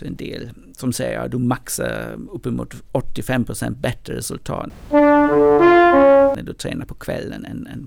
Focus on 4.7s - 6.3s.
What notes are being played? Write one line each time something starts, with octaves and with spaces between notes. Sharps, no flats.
D4
D3
F4
C#4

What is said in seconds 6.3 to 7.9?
när du tränar på kvällen än, än